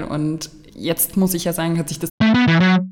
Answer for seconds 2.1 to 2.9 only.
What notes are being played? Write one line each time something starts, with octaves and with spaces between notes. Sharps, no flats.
A3
B3
E3
F#3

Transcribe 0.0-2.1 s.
und jetzt muss ich ja sagen, hat sich das